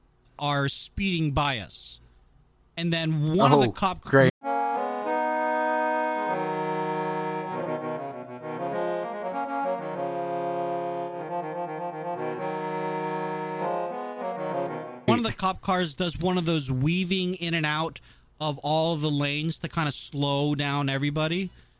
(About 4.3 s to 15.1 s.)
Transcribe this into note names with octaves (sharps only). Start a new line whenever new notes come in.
A#3 C#4
G#3 B3
B3 D#4
G#3
D#3 F#3
B2 D#3
F3
B2 D#3
B2 D#3
C#3
B2
B2
B2 D#3
C#3 F3
F3 G#3
A#3
G#3
F#3 A#3
A#3 C#4
A#3 C#4
F#3 A#3
D#3 F#3
C#3 F3
D#3
F3
D#3
F3
D#3
F3
D#3
F3
B2 D#3
D#3 F#3
F3 G#3
G#3 B3
F#3 A#3
D#3 F#3
C#3 F3
B2 D#3
B2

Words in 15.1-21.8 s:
one of the cop cars does one of those weaving in and out of all of the lanes to kind of slow down everybody.